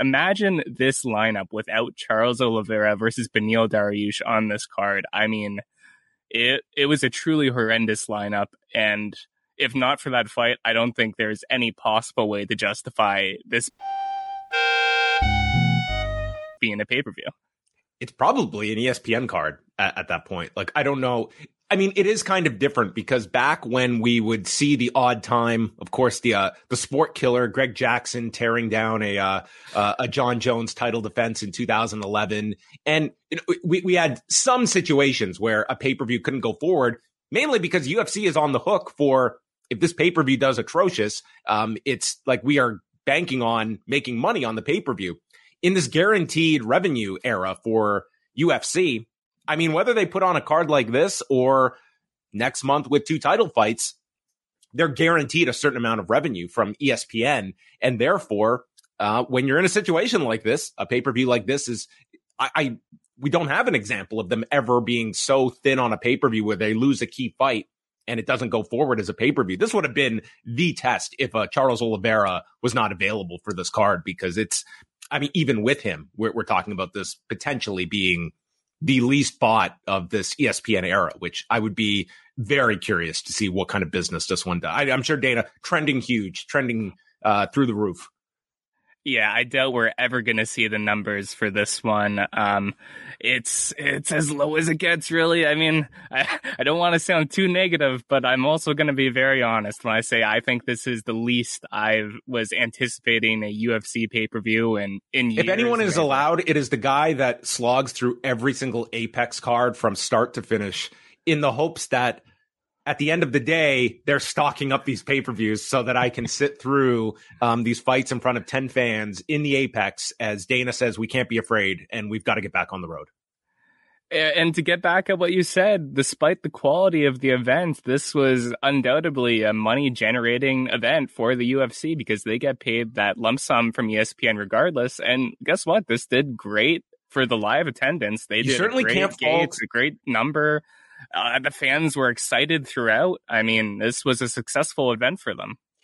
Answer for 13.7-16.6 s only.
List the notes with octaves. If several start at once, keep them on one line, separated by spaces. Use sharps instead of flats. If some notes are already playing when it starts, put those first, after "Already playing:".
G5
A#4 C5 G5
C#2 G#2 F#5
B2 E3 A3
G1 D#5